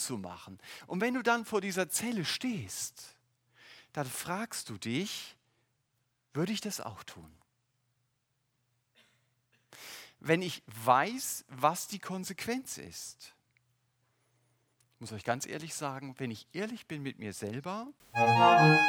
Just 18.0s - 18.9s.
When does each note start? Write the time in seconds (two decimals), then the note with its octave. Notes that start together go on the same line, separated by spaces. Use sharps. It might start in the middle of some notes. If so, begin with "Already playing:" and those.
18.15 A#2 G#5
18.26 G#5
18.35 F3 A#3 F4 A#5
18.47 G#5
18.57 D#3 G#5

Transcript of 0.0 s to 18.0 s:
zu machen. Und wenn du dann vor dieser Zelle stehst, dann fragst du dich, würde ich das auch tun? Wenn ich weiß, was die Konsequenz ist. Ich muss euch ganz ehrlich sagen, wenn ich ehrlich bin mit mir selber,